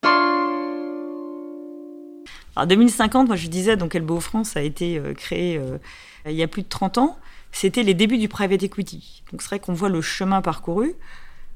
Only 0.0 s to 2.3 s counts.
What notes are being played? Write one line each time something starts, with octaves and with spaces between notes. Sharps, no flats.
D4 F4 C#5 D5 C6